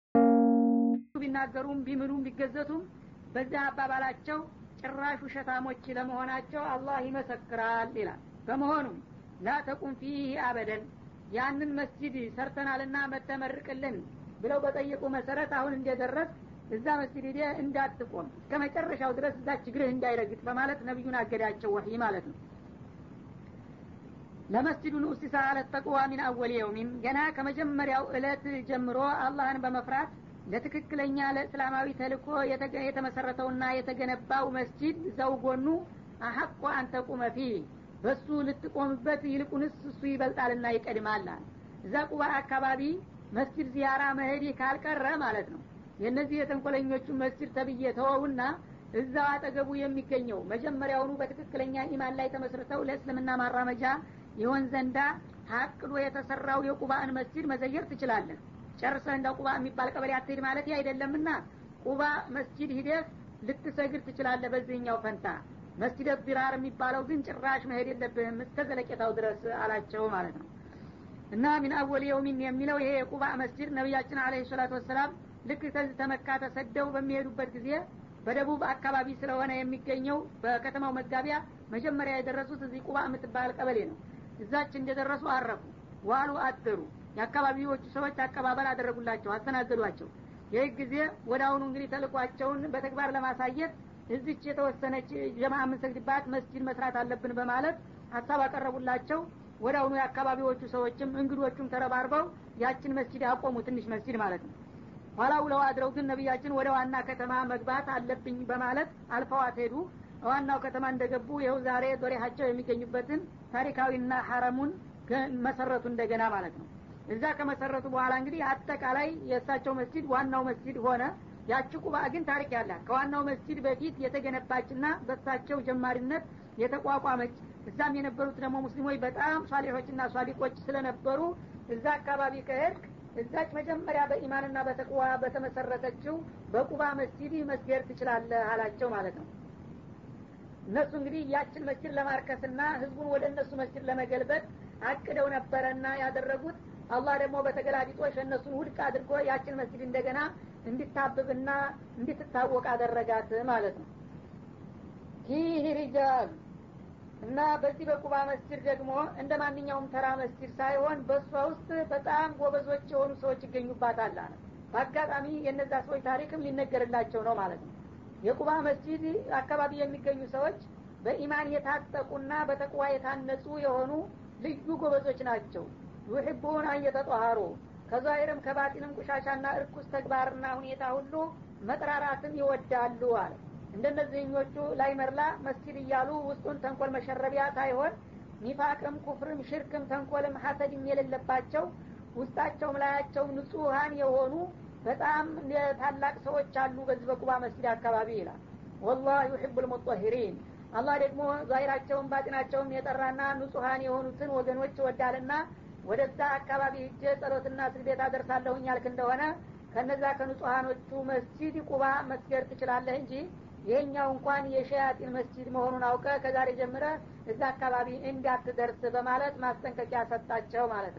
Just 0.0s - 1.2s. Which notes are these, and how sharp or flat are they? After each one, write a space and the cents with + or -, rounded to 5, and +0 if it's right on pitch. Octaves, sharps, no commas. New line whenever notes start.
A#3 +0 C#4 +0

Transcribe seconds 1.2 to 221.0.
ቢናገሩም ቢምሉም ቢገዘቱም በዚያ አባባላቸው ጭራሽ ውሸታሞች ለመሆናቸው አላህ ይመሰክራል ይላል። በመሆኑም ላ ተቁም ፊህ አበደን ያንን መስጂድ ሰርተናልና መተመርቅልን ብለው በጠየቁ መሰረት አሁን እንደደረስ እዛ መስጂድ ሄደ እንዳትቆም እስከ መጨረሻው ድረስ እዛች እግርህ እንዳይረግጥ በማለት ነቢዩን አገዳቸው ወህይ ማለት ነው። ለመስጅዱ ንኡሲሳ አለት ተቅዋ ሚን አወል የውሚን ገና ከመጀመሪያው እለት ጀምሮ አላህን በመፍራት ለትክክለኛ ለእስላማዊ ተልኮ የተመሰረተውና የተገነባው መስጂድ እዛው ጎኑ አሐቆ አንተቁመ ፊህ በሱ ልትቆምበት ይልቁንስ እሱ ይበልጣልና ይቀድማል እዛ ቁባ አካባቢ መስጅድ ዚያራ መሄድ ካልቀረ ማለት ነው። የእነዚህ የተንኮለኞቹ መስጅድ ተብዬ ተወውና እዛው አጠገቡ የሚገኘው መጀመሪያውኑ በትክክለኛ ኢማን ላይ ተመስርተው ለእስልምና ማራመጃ ይሆን ዘንዳ ታቅዶ የተሰራው የቁባን መስጅድ መዘየር ትችላለህ ጨርሰህ እንደ ቁባ የሚባል ቀበሌ አትሄድ ማለት አይደለምና ቁባ መስጅድ ሂደህ ልትሰግድ ትችላለህ በዚህኛው ፈንታ። መስጅደ ዲራር የሚባለው ግን ጭራሽ መሄድ የለብህም እስከ ዘለቄታው ድረስ አላቸው ማለት ነው። እና ሚን አወል የውሚን የሚለው ይሄ የቁባ መስጅድ ነቢያችን አለ ሰላቱ ወሰላም ልክ ከዚህ ተመካ ተሰደው በሚሄዱበት ጊዜ በደቡብ አካባቢ ስለሆነ የሚገኘው በከተማው መጋቢያ መጀመሪያ የደረሱት እዚህ ቁባ የምትባል ቀበሌ ነው። እዛች እንደደረሱ አረፉ። ዋሉ አደሩ የአካባቢዎቹ ሰዎች አቀባበል አደረጉላቸው አስተናገዷቸው። ይህ ጊዜ ወደ አሁኑ እንግዲህ ተልኳቸውን በተግባር ለማሳየት እዚች የተወሰነች ጀማ የምንሰግድባት መስጂድ መስራት አለብን በማለት ሀሳብ አቀረቡላቸው። ወደ አሁኑ የአካባቢዎቹ ሰዎችም እንግዶቹም ተረባርበው ያችን መስጂድ አቆሙ ትንሽ መስጂድ ማለት ነው። ኋላ ውለው አድረው ግን ነቢያችን ወደ ዋና ከተማ መግባት አለብኝ በማለት አልፈዋት ሄዱ። ዋናው ከተማ እንደገቡ ይኸው ዛሬ ዶሬሃቸው የሚገኙበትን ታሪካዊና ሐረሙን መሰረቱ እንደገና ማለት ነው እዛ ከመሰረቱ በኋላ እንግዲህ አጠቃላይ የእሳቸው መስጂድ ዋናው መስጂድ ሆነ። ያቺ ቁባ ግን ታሪክ ያላት ከዋናው መስጂድ በፊት የተገነባችና በሳቸው ጀማሪነት የተቋቋመች እዛም የነበሩት ደግሞ ሙስሊሞች በጣም ሷሊሖችና ሷሊቆች ስለነበሩ እዛ አካባቢ ከሄድክ እዛች መጀመሪያ በኢማንና በተቅዋ በተመሰረተችው በቁባ መስጂድ መስገድ ትችላለህ አላቸው ማለት ነው። እነሱ እንግዲህ ያችን መስጅድ ለማርከስና ህዝቡን ወደ እነሱ መስጅድ ለመገልበጥ አቅደው ነበረና ያደረጉት አላህ ደግሞ በተገላቢጦሽ እነሱን ውድቅ አድርጎ ያችን መስጅድ እንደገና እንድታብብና እንድትታወቅ አደረጋት ማለት ነው። ፊህ ሪጃል እና በዚህ በቁባ መስጅድ ደግሞ እንደ ማንኛውም ተራ መስጅድ ሳይሆን በእሷ ውስጥ በጣም ጎበዞች የሆኑ ሰዎች ይገኙባታል አለ። በአጋጣሚ የነዛ ሰዎች ታሪክም ሊነገርላቸው ነው ማለት ነው። የቁባ መስጂድ አካባቢ የሚገኙ ሰዎች በኢማን የታጠቁና በተቅዋ የታነጹ የሆኑ ልዩ ጎበዞች ናቸው ዩሕቡን አየተጠሃሩ ከዛይርም ከባጢንም ቁሻሻና እርኩስ ተግባርና ሁኔታ ሁሉ መጥራራትን ይወዳሉ አለ። እንደነዚህኞቹ ላይ መርላ መስጊድ እያሉ ውስጡን ተንኮል መሸረቢያ ሳይሆን ኒፋቅም ኩፍርም ሽርክም ተንኮልም ሀሰድም የሌለባቸው ውስጣቸውም ላያቸው ንጹሀን የሆኑ በጣም ታላቅ ሰዎች አሉ በዚህ በቁባ መስጊድ አካባቢ ይላል። ወላህ ዩሕቡ ልሙጠሂሪን አላህ ደግሞ ዛሂራቸውን ባጢናቸውም የጠራና ንጹሀን የሆኑትን ወገኖች ወዳልና ወደዛ አካባቢ ሂጄ ጸሎትና ስግደት አደርሳለሁኝ ያልክ እንደሆነ ከነዛ ከንጹሀኖቹ መስጂድ ቁባ መስገድ ትችላለህ እንጂ ይሄኛው እንኳን የሸያጢን መስጂድ መሆኑን አውቀ ከዛሬ ጀምረ እዛ አካባቢ እንዳትደርስ በማለት ማስጠንቀቂያ ሰጣቸው ማለት